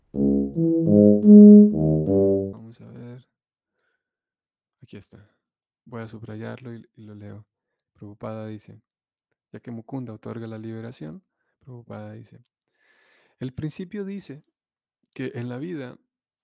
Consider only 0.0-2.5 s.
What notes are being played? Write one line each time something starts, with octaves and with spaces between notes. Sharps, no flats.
C#2
E3
G#2
G#3
D#2
G2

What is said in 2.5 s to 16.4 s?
Vamos a ver. Aquí está. Voy a subrayarlo y, lo leo. Prabhupada dice, ya que Mukunda otorga la liberación, Prabhupada dice, El principio dice que en la vida